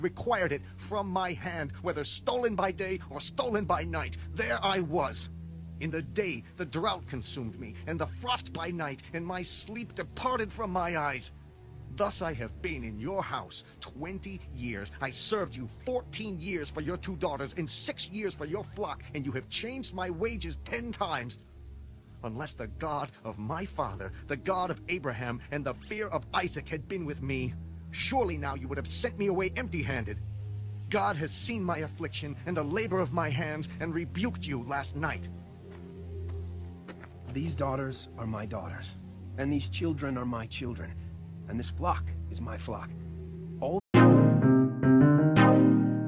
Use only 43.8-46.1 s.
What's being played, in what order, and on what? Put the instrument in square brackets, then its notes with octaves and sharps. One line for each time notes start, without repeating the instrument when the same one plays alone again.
[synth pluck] A#2 G#3 C4 D#4 [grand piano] F3
[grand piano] D3
D#3
C3
C3
D3
D#3
[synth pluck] A#2 G3 C4 D#4